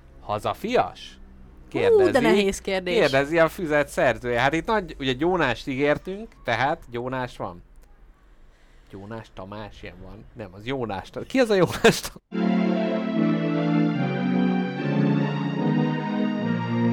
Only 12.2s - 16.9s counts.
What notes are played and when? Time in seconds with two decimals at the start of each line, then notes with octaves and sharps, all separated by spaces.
12.30 F#3 A3 C4 E4 F5
12.71 E5
13.12 E3 A3 D4
13.53 F5
13.93 C#3 F#3 B3 G5
14.74 D3 F3 G#3 C#4 A5
15.15 A#5
15.56 D#3 G#3 B3 D#4 A#5
16.37 A#2 F3 A#3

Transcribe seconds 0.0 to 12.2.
Hazafias? Ú, de nehéz kérdés. Kérdezi a füzet szerzője. Hát itt nagy, ugye Gyónást ígértünk, tehát Gyónás van. Jónás Tamás, ilyen van. Nem, az Jónás. Ki az a Jónás?